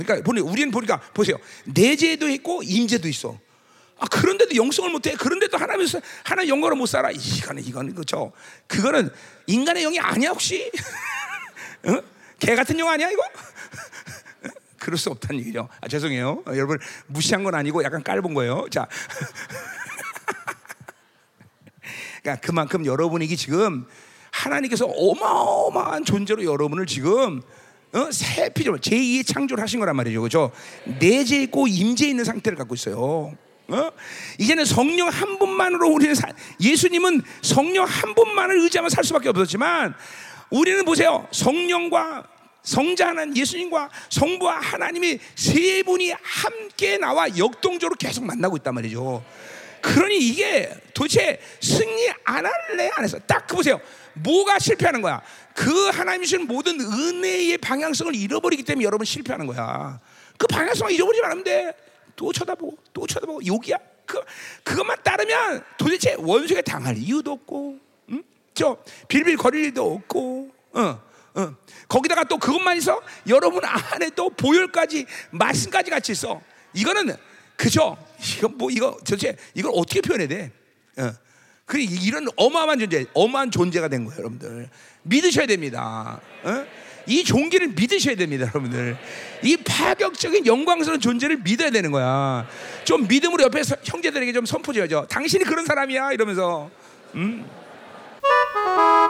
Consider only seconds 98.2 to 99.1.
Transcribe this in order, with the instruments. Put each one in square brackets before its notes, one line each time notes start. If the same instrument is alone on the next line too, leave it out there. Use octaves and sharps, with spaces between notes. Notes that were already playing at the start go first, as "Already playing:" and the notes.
[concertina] C#5
B4 D5
G#4
F#4
E4 G#4